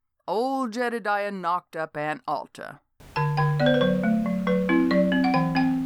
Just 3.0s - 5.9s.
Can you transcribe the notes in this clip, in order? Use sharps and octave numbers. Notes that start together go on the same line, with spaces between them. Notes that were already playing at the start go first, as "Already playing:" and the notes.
D3 A5
D3 G5
B3 D5
C5
B4
F#3 C5
A3
F#3
F#3 B4
C4 E4
F#3 D5
C4
F#5
E3 G5
C4 G5